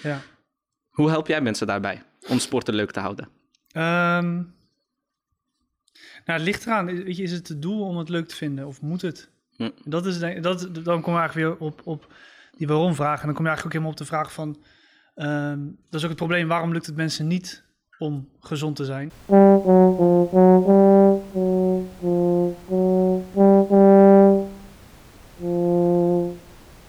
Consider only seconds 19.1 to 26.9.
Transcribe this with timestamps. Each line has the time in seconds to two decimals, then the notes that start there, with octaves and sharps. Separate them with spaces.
19.32 G3
19.66 F#3
19.99 F3
20.34 F#3
20.67 G3
21.34 F#3
22.02 F3
22.70 F#3
23.37 G3
23.72 G3
25.40 F3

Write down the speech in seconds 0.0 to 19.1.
ja. Hoe help jij mensen daarbij om sporten leuk te houden? Ehm, nou, het ligt eraan. Weet je, is het het doel om het leuk te vinden of moet het? Hm. Dat is, denk, dat, dan kom je eigenlijk weer op, op die waarom-vraag. En dan kom je eigenlijk ook helemaal op de vraag van... ehm, dat is ook het probleem, waarom lukt het mensen niet om gezond te zijn?